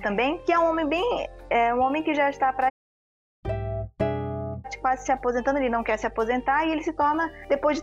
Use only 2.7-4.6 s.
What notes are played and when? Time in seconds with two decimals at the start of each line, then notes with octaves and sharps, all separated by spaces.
3.45 B1 G#2 G4 E5
4.00 F2 B2 G3 D4 G#4 E5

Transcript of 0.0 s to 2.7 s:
também, que é um homem bem é um homem que já está